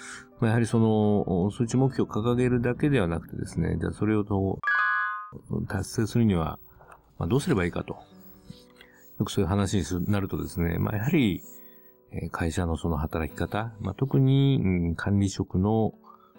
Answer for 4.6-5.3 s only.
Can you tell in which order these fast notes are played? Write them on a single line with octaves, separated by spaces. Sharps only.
D6 G#6 F#6 C6 D#6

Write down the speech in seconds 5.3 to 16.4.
達成するには、まあ、どうすればいいかと。よくそういう話になるとですね、まあ、やはり、会社のその働き方、まあ、特に、管理職の、